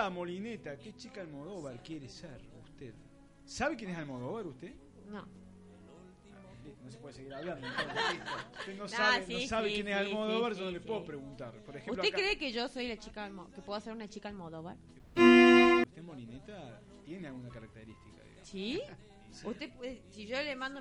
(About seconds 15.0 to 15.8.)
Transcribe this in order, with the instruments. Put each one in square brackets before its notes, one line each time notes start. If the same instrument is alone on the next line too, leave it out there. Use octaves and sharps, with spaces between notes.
[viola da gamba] B3 F4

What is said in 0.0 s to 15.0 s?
a Molineta. ¿Qué chica Almodóvar quiere ser usted? ¿Sabe quién es Almodóvar usted? No. No se puede seguir hablando. entonces. Usted no sabe, sí, no sabe sí, quién es sí, Almodóvar, sí, yo no sí, le sí. puedo preguntar. Por ejemplo, ¿Usted acá- cree que yo soy la chica Almo- que puedo ser una chica Almodóvar? ¿Y